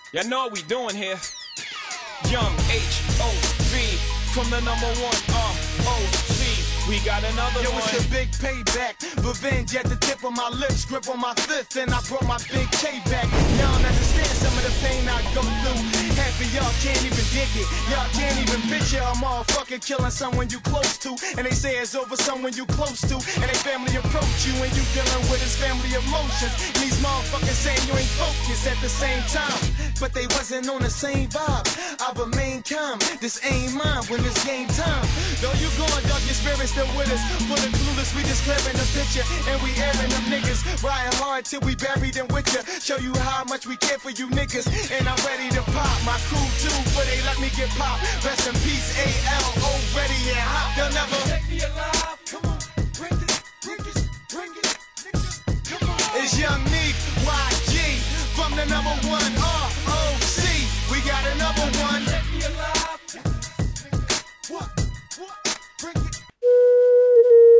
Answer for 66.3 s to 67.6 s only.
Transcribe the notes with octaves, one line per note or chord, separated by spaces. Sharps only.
B4
A#4
B4
A#4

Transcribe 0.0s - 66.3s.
Y'all know what we doing here. Young H-O-V from the number one. We got another Yo, one. it's a big payback. Revenge at the tip of my lips, grip on my fifth, and I brought my big K back. Y'all understand some of the pain I go through. Half of y'all can't even dig it. Y'all can't even picture a motherfucker killing someone you close to. And they say it's over someone you close to. And they family approach you, and you dealing with his family emotions. And these motherfuckers saying you ain't focused at the same time. But they wasn't on the same vibe. I remain calm. This ain't mine when it's game time. Though you going dark, your spirit still with us. Full of clueless, we just clearing the picture. And we airing them niggas. Riding hard till we buried them with ya. Show you how much we care for you niggas. And I'm ready to pop. My crew too, but they let me get pop. Rest in peace, AL, already and hot. They'll never take me alive. Come on, bring it, bring it, bring it. Come on. It's Young Neek, YG, from the number one R-O-C. We got another one. Take me alive. What? What? Bring it.